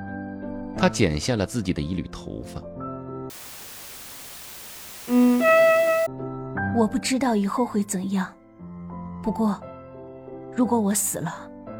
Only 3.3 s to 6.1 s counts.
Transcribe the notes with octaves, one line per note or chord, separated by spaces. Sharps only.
B3
E5